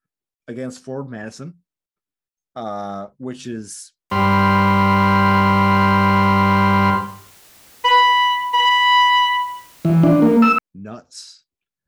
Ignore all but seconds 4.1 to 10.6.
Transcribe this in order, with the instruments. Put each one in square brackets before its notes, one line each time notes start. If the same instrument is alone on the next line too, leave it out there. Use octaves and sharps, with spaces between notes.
[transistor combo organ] G2 G3 C5 B5 C6 F6
[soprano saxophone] B5
B5
[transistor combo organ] E3
D4
A#3
E6